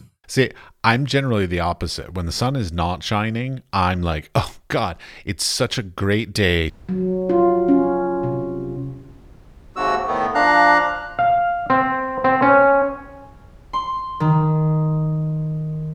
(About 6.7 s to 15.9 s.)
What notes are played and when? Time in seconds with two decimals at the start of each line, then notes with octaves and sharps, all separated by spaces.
6.89 F#3
7.29 F4
7.68 C#4
8.23 C3
9.76 D#2 G#2 C3 F#4 E6
10.07 A2 D#3 A3 B3
10.35 F3 D4 F5 A#5 F#6
11.19 F5
11.70 C4
12.24 C4
12.42 C#4
13.73 C6
14.20 D#3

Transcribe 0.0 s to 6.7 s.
See, I'm generally the opposite. When the sun is not shining, I'm like, oh God, it's such a great day